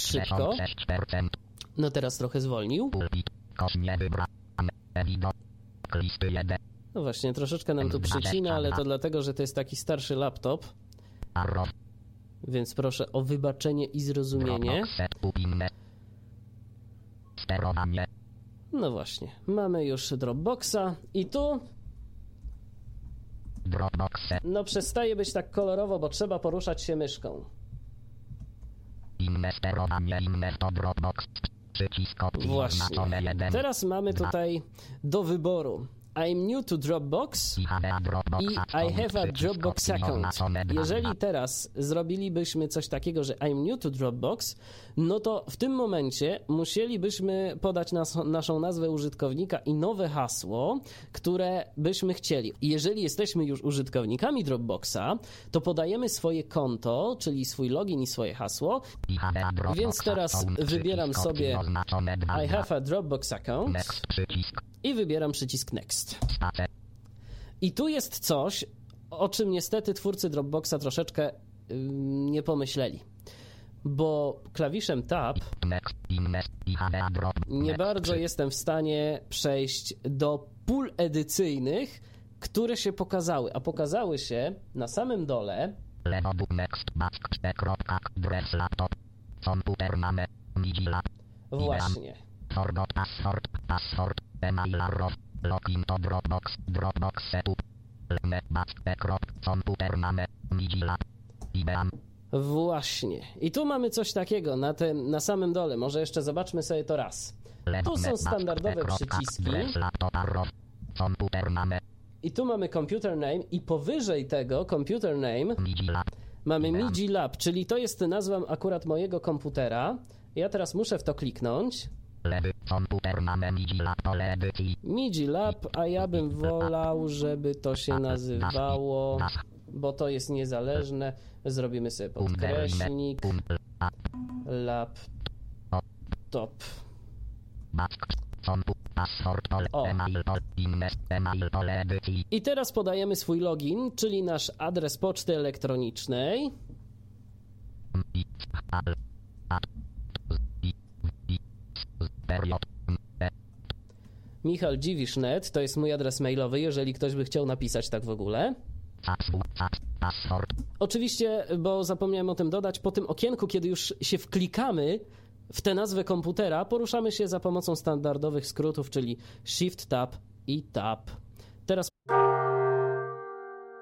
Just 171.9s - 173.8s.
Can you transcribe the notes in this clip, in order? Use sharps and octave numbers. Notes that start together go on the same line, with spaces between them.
C3 A#3 G4 F#5